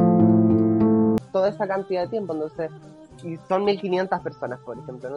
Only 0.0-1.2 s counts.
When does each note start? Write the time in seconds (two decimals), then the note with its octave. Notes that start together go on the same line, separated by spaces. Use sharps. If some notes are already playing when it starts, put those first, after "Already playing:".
Already playing: A2 F3 A3
0.19 A2
0.50 A2
0.80 A3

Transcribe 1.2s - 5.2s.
toda esa cantidad de tiempo, entonces, y son 1500 personas, por ejemplo, ¿no?